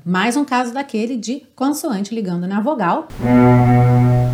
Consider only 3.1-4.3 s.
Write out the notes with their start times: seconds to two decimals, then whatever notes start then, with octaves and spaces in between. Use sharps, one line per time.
3.21 B2
3.62 B2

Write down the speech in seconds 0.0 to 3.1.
Mais um caso daquele de consoante ligando na vogal.